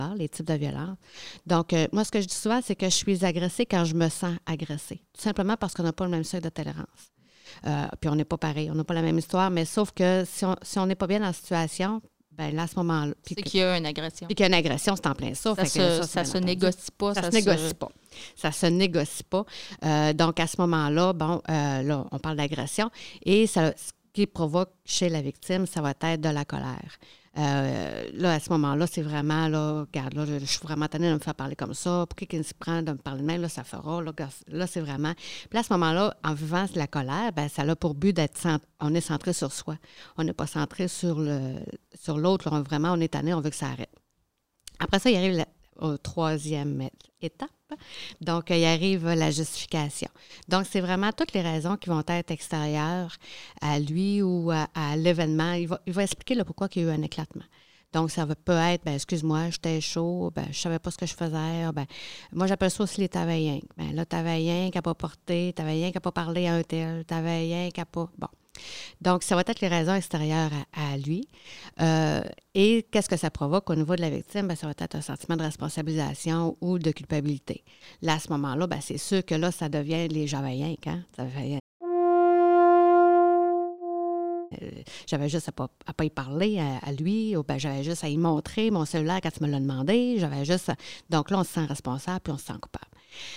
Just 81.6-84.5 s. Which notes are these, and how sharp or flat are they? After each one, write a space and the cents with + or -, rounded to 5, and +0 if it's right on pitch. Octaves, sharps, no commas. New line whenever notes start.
F4 +0
F4 -15